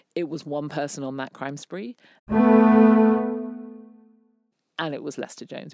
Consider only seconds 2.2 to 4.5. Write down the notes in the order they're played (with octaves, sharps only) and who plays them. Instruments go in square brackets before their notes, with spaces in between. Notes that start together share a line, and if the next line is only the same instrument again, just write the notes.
[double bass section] A3 B3